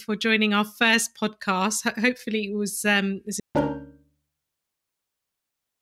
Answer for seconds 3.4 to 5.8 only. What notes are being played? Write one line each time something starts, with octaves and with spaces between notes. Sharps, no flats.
D2 C#4 D4 A#4 F6 G6